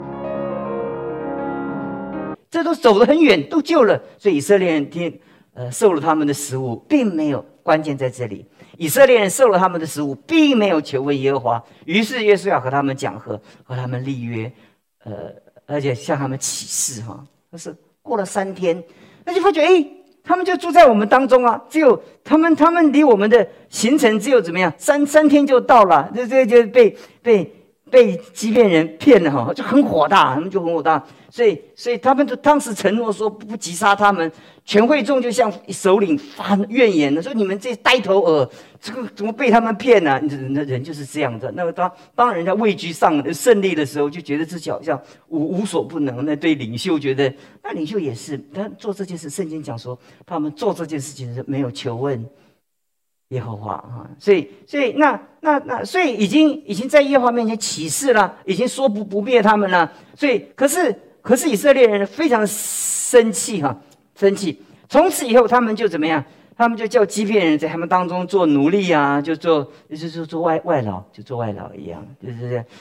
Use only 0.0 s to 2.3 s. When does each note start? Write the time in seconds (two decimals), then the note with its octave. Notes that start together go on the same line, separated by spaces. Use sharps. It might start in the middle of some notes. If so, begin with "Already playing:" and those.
Already playing: C#2 C#3 F3
0.12 C#5
0.24 D#5
0.35 C#2 C#3 F3 C#5
0.50 C5
0.65 A#4
0.80 C#2 C#3 F3
0.94 A#4
1.09 D#4
1.19 C#4
1.24 C#2 C#3 F3
1.38 C#4
1.68 C2 C3 D#3
2.13 C3 D#3 D#4